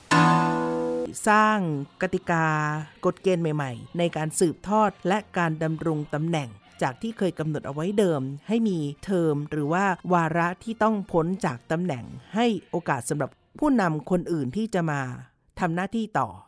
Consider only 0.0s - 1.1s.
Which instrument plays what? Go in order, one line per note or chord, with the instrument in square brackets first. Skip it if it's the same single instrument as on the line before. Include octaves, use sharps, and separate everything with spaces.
[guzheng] E3 B3 D4 F4 C#5 A5